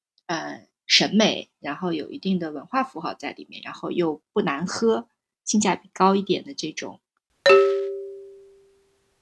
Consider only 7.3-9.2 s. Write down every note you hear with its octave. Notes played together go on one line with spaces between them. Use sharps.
G4 C#5